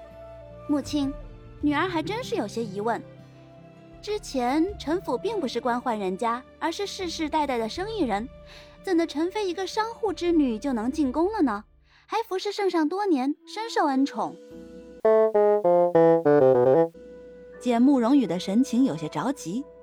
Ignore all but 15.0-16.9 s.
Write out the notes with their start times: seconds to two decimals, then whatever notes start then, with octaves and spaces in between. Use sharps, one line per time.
15.04 A3
15.34 G#3
15.64 F3
15.94 E3
16.25 D3
16.40 C3
16.54 B2
16.65 C3
16.75 E3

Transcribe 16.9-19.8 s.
见慕容羽的神情有些着急，